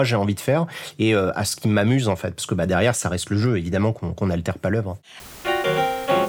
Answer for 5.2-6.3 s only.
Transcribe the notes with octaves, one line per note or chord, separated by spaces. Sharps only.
F4 F#4 D5 G5 A#5
D#2 F#3 A#4 C6 D6
C4 A#4 G5
G#2 F3 F#3 C4 C#4